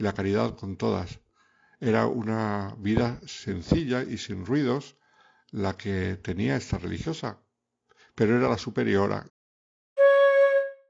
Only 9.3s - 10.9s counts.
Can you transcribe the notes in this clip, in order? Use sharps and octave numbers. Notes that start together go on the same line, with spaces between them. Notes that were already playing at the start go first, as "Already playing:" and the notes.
C#5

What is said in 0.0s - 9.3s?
la caridad con todas. Era una vida sencilla y sin ruidos la que tenía esta religiosa, pero era la superiora